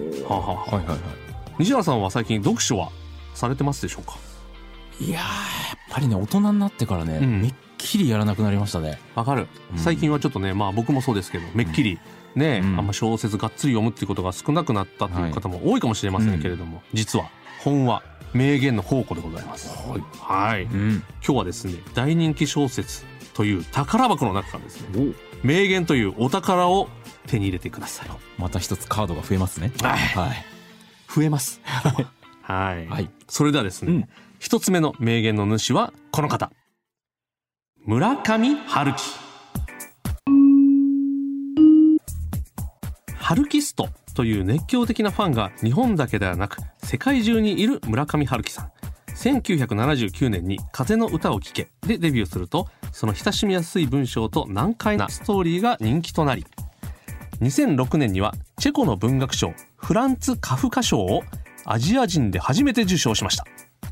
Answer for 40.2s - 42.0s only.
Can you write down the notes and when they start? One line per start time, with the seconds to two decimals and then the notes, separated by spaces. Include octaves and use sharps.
40.27 C#4
41.57 D#4